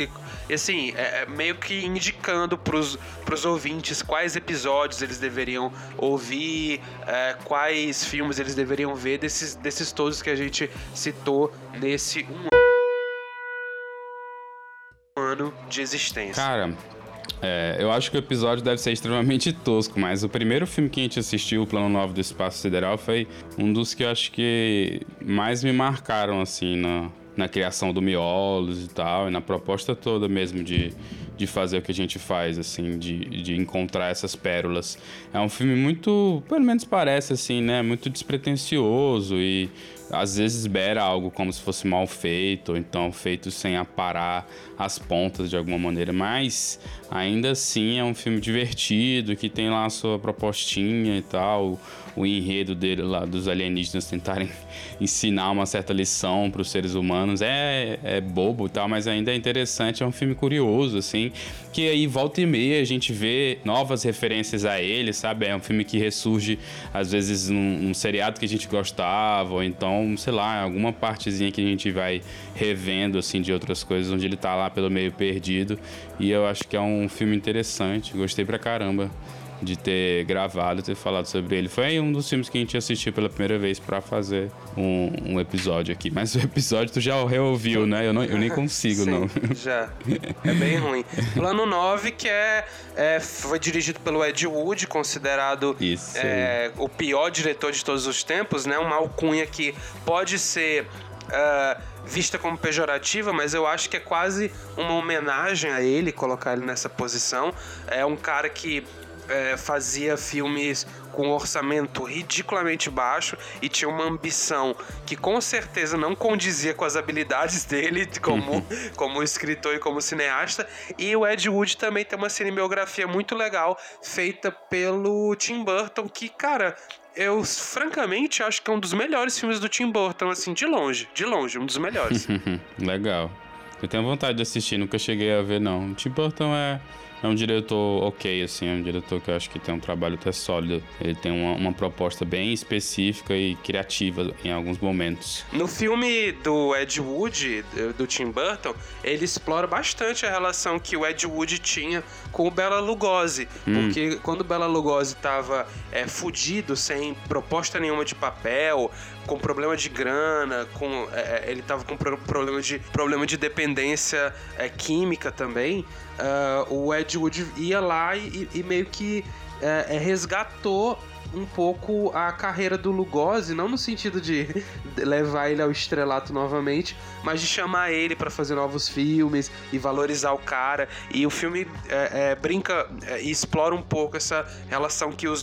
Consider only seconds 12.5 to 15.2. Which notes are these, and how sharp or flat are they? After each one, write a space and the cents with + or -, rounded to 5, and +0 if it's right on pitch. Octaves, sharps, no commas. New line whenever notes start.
B4 -20